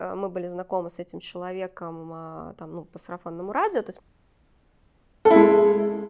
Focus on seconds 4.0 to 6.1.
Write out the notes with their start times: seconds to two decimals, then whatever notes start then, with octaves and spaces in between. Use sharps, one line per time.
5.25 A4
5.31 E4
5.36 G#3